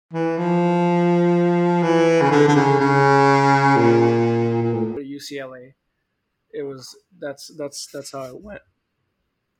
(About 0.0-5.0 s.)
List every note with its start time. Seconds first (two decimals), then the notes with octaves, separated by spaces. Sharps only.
0.13 E3
0.38 F3
1.83 E3
2.22 C#3
2.31 D3
2.48 D3
2.56 C#3
2.80 C#3
3.77 A#2
4.62 A#2
4.74 A2